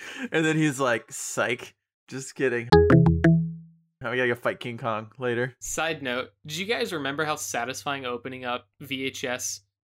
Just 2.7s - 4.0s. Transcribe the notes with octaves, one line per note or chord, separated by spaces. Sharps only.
E2 G#4
C3 E3
E2
E3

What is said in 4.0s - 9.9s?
Oh, I gotta go fight King Kong later. Side note: Did you guys remember how satisfying opening up VHS